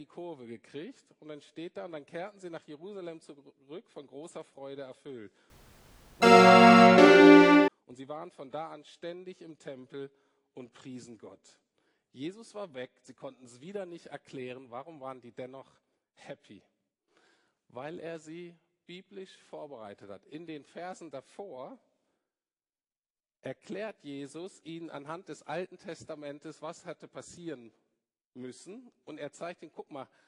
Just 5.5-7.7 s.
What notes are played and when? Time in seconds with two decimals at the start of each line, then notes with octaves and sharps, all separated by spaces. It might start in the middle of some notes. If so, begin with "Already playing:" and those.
6.22 A#2 F#3 A#3 F5 E6
6.98 F3 D4 G4